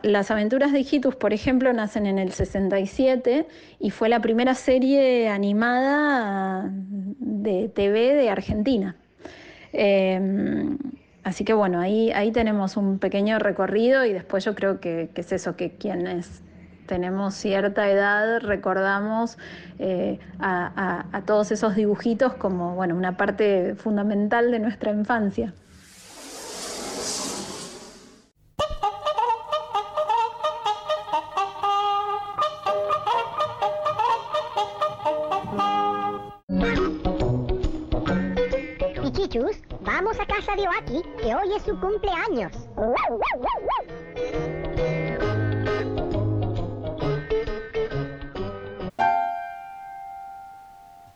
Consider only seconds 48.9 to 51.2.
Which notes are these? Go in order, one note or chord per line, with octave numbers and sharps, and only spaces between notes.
F5 G5 A5 G6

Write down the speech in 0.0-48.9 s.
Las aventuras de Hijitus, por ejemplo, nacen en el 67 y fue la primera serie animada de TV de Argentina. Em, así que bueno, ahí, ahí tenemos un pequeño recorrido y después yo creo que, que es eso, que quienes tenemos cierta edad, recordamos eh, a, todos esos dibujitos como bueno, una parte fundamental de nuestra infancia. Pichichus, vamos a casa de Oaki, que hoy es su cumpleaños.